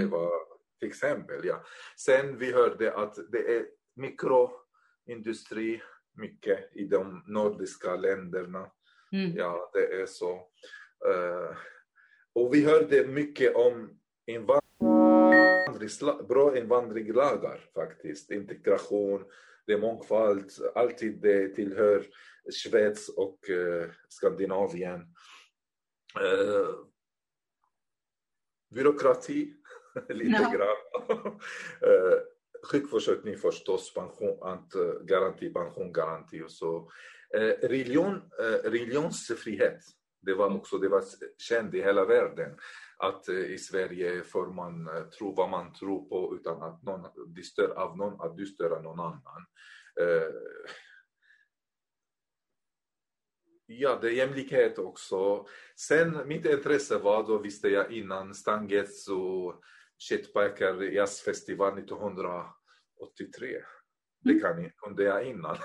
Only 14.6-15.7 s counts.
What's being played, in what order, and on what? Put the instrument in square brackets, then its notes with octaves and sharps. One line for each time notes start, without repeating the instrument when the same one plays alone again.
[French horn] F#3 [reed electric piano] A#3 [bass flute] D#4
[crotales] A#6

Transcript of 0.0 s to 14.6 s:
Det var till exempel. Ja. Sen vi hörde att det är mikroindustri mycket i de nordiska länderna. Mm. Ja, det är så. Uh, och vi hörde mycket om